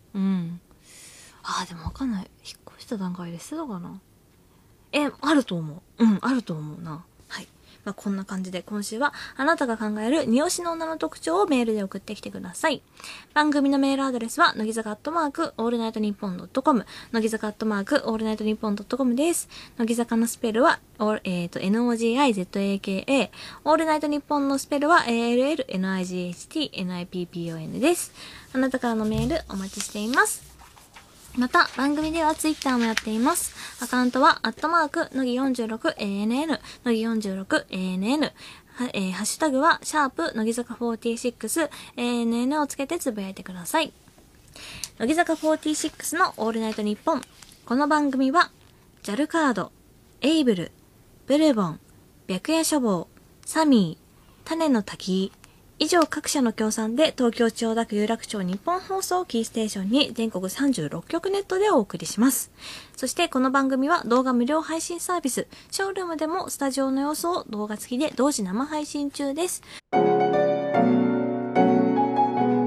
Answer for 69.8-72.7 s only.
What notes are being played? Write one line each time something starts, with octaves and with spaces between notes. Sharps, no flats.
C#3 F3 G#3 C#4 F#5
F#5
F#5
D5
B2 F#3 A3 C#4 F5
B2 F#3 A3 C#4 F#5
G#5
G#5
B2 G#3 B3 F#5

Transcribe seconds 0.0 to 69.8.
うん。ああ、でもわかんない。引っ越した段階で捨てたかな？え、あると思う。うん、あると思うな。まあ、こんな感じで今週はあなたが考える二押しの女の特徴をメールで送ってきてください。番組のメールアドレスは、乃木坂アットマーク、オールナイトニッポンドットコム、乃木坂アットマーク、オールナイトニッポンドットコムです。乃木坂のスペルは、えっ、と、NOGIZAKA、オールナイトニッポンのスペルは、allnight, nippon、です。あなたからのメールお待ちしています。また、番組ではツイッターもやっています。アカウントは、アットマーク、のぎ 46ANN、のぎ 46ANN、はえーハッシュタグは、シャープ、乃木坂46、ANN をつけてつぶやいてください。乃木坂46のオールナイトニッポン。この番組は、ジャルカード、エイブル、ブルボン、白夜処方、サミー、種の滝、以上各社の協賛で東京千代田区有楽町日本放送キーステーションに全国36局ネットでお送りします。そしてこの番組は動画無料配信サービス、ショールームでもスタジオの様子を動画付きで同時生配信中です。